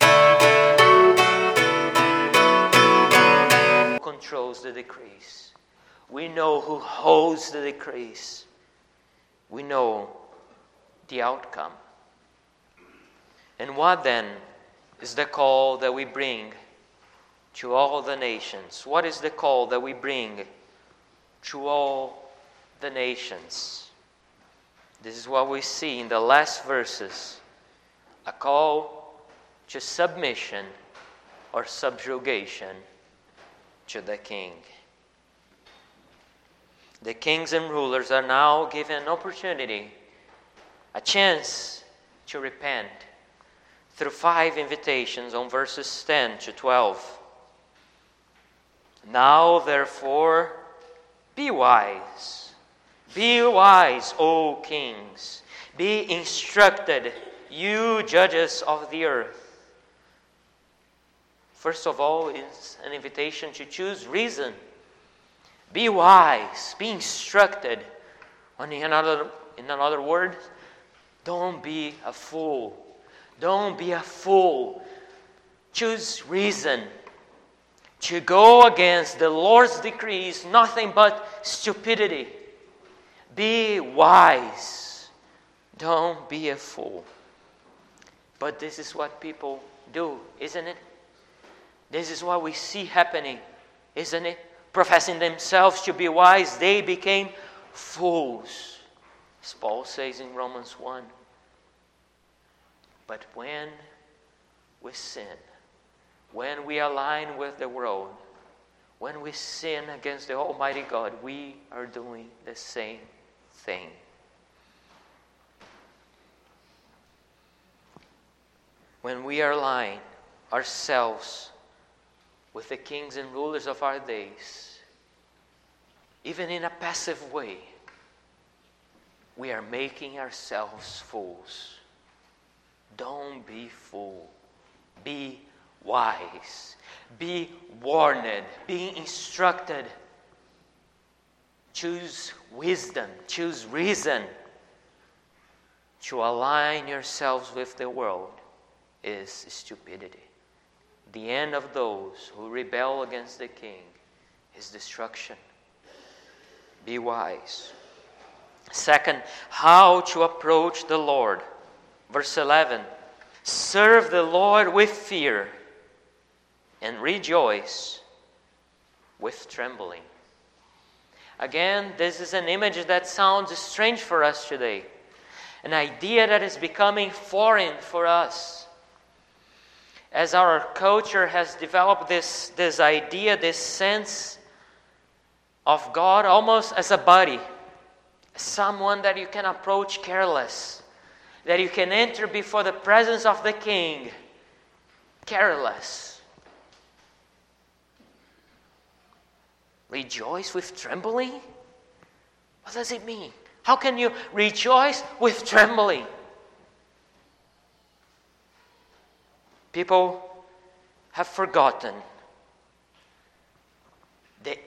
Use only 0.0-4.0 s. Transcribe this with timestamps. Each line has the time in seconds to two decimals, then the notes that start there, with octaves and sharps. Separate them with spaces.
0.01 D3 A3 E4
0.40 D3 A3 E4
0.78 F#3 A3 F#4 A4
1.17 F#3 A3 F#4 A4
1.56 D3 B3 E4 A4
1.95 D3 B3 E4 A4
2.34 F#3 B3 E4 A4
2.73 F#3 B3 E4 A4
3.11 D3 F#3 B3
3.50 D3 F#3 B3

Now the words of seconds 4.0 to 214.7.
controls the decrees. We know who holds the decrees. We know the outcome. And what then is the call that we bring to all the nations? What is the call that we bring to all the nations? This is what we see in the last verses a call to submission or subjugation to the king. The kings and rulers are now given an opportunity, a chance to repent through five invitations on verses 10 to 12. Now, therefore, be wise. Be wise, O kings. Be instructed, you judges of the earth. First of all, is an invitation to choose reason. Be wise, be instructed. in another, in another word, don't be a fool. Don't be a fool. Choose reason. To go against the Lord's decree is nothing but stupidity. Be wise. Don't be a fool. But this is what people do, isn't it? This is what we see happening, isn't it? Professing themselves to be wise, they became fools, as Paul says in Romans 1. But when we sin, when we align with the world, when we sin against the Almighty God, we are doing the same thing. When we align ourselves with the kings and rulers of our days, even in a passive way, we are making ourselves fools. Don't be fool. Be wise. Be warned. Be instructed. choose wisdom, choose reason to align yourselves with the world is stupidity. The end of those who rebel against the king is destruction. Be wise. Second, how to approach the Lord. Verse 11 Serve the Lord with fear and rejoice with trembling. Again, this is an image that sounds strange for us today, an idea that is becoming foreign for us. As our culture has developed this, this idea, this sense of God almost as a buddy, someone that you can approach careless, that you can enter before the presence of the King careless Rejoice with trembling? What does it mean? How can you rejoice with trembling? People have forgotten the